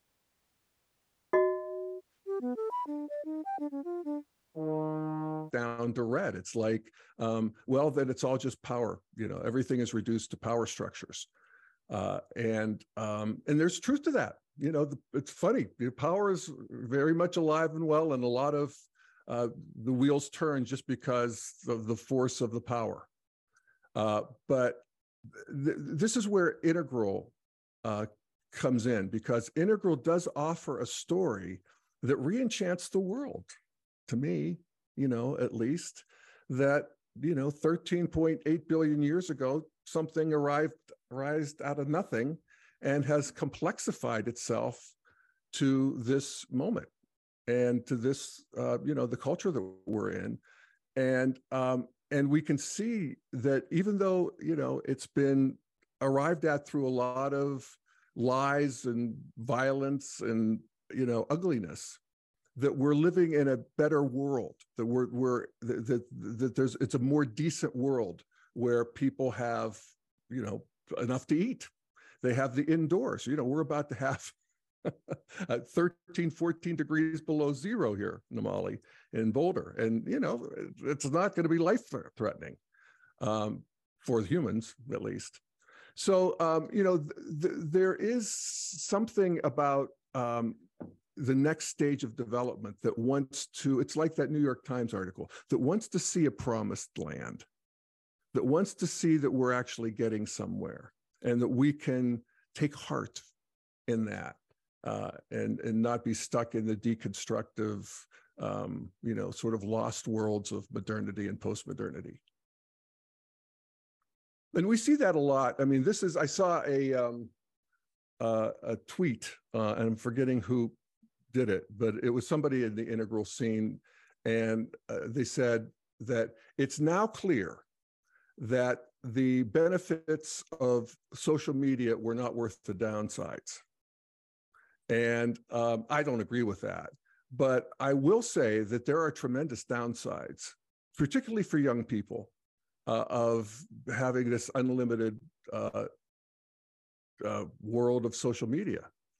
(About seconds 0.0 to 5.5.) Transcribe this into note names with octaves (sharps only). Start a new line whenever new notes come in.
F#4 D#5
G4
B3
A4
B5
D4
D5
D#4
G5
D4
C#4
F4
D4
D#3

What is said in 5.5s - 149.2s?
down to red. It's like um, well then it's all just power you know everything is reduced to power structures. Uh, and um, and there's truth to that. You know the, it's funny the power is very much alive and well and a lot of uh, the wheels turn just because of the force of the power. Uh, but th- this is where integral uh, comes in because Integral does offer a story that reenchants the world to me, you know, at least that, you know, 13.8 billion years ago, something arrived, rised out of nothing and has complexified itself to this moment and to this, uh, you know, the culture that we're in. And, um, and we can see that even though, you know, it's been arrived at through a lot of lies and violence and you know ugliness that we're living in a better world that we're we're that, that, that there's it's a more decent world where people have you know enough to eat they have the indoors you know we're about to have at 13, 14 degrees below zero here, Nomali, in Boulder. And, you know, it's not going to be life threatening um, for humans, at least. So, um, you know, th- th- there is something about um, the next stage of development that wants to, it's like that New York Times article, that wants to see a promised land, that wants to see that we're actually getting somewhere and that we can take heart in that uh, and, and not be stuck in the deconstructive, um, you know, sort of lost worlds of modernity and postmodernity. And we see that a lot. I mean, this is, I saw a, um, uh, a tweet, uh, and I'm forgetting who did it, but it was somebody in the integral scene. And uh, they said that it's now clear that the benefits of social media were not worth the downsides. And um, I don't agree with that. But I will say that there are tremendous downsides, particularly for young people, uh, of having this unlimited uh, uh, world of social media,